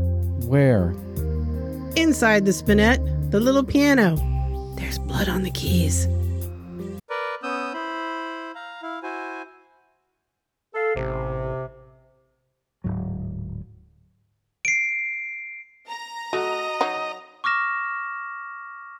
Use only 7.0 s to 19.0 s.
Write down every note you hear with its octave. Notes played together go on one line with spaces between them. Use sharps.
A#4 B4 D5
B3 C#4 D#6 E6 G6
E4 C5 B5
F5 A#5
E4 F5
E4 F#4 C5 G#5
A4 F5
A1 C3
D1 C#2 G#2 F#3
C7 D7
A#5
A3 F#4 D#5
F#3 D#4
C#6 D6 F6 A#6 E7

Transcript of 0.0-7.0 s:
Where? Inside the spinet, the little piano. There's blood on the keys.